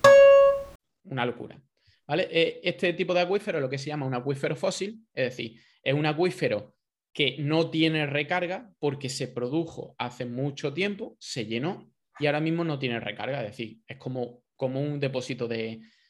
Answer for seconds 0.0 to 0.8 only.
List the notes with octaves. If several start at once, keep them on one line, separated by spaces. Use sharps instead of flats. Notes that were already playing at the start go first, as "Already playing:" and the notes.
C#5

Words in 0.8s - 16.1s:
una locura. ¿vale? Eh, este tipo de acuífero es lo que se llama un acuífero fósil, es decir, es un acuífero que no tiene recarga porque se produjo hace mucho tiempo, se llenó y ahora mismo no tiene recarga, es decir, es como, como un depósito de,